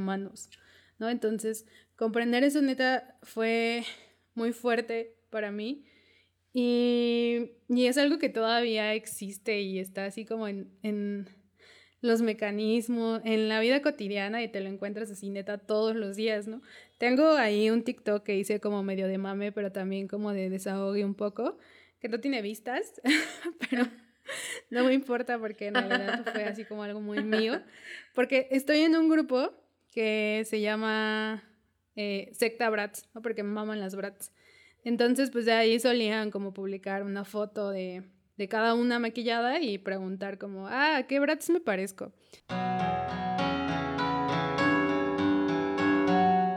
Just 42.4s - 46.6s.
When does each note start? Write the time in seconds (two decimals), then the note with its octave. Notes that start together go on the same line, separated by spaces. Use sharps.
42.49 B2 F#3
42.79 E2
43.08 B2 F#3
43.38 E2 C#4
43.68 C#3 E3
43.98 E2 B4
44.28 C#3 E3
44.58 G2 C#5
44.89 E3
45.18 G2
45.48 E3
45.78 G2 C#5
46.07 F#3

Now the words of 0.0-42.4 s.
humanos, ¿no? Entonces, comprender eso neta fue muy fuerte para mí y, es algo que todavía existe y está así como en, los mecanismos, en la vida cotidiana y te lo encuentras así neta todos los días, ¿no? Tengo ahí un TikTok que hice como medio de mame, pero también como de desahogue un poco, que no tiene vistas, pero no me importa porque en realidad fue así como algo muy mío, porque estoy en un grupo que se llama eh, Secta Brats, ¿no? Porque me maman las Brats. Entonces, pues ahí solían como publicar una foto de, de cada una maquillada y preguntar como, ah, ¿qué Bratz me parezco?